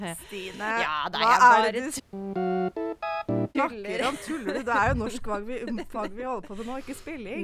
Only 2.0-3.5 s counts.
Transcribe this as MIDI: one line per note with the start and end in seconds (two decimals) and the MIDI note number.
2.13 2.33 55
2.36 2.68 54
2.36 2.68 66
2.36 2.68 77
2.76 2.92 64
2.76 2.92 69
3.02 3.21 76
3.02 3.21 80
3.02 3.21 87
3.29 3.45 46
3.29 3.45 55
3.29 3.45 62
3.29 3.45 64